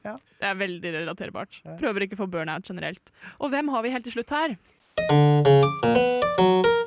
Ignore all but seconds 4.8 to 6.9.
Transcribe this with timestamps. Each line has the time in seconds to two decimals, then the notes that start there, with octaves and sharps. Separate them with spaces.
4.98 D#5
5.09 D3
5.45 C#3
5.63 D6
5.83 A#2
5.95 B3
6.22 D5
6.38 F#3
6.64 A#4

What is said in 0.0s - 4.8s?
Ja. Det er veldig relaterbart. Prøver ikke å få burnout generelt. Og hvem har vi helt til slutt her?